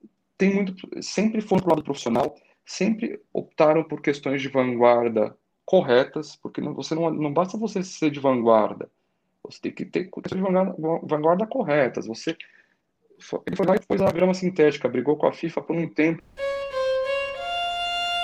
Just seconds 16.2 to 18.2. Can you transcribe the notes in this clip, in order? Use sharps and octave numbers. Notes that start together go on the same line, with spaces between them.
C#5
C5
C#5
F5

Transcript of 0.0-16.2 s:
têm muito, sempre foram para o lado profissional, sempre optaram por questões de vanguarda corretas, porque não, você não, não basta você ser de vanguarda, você tem que ter questões de vanguarda, vanguarda corretas. Você ele foi lá e pôs a grama sintética, brigou com a FIFA por um tempo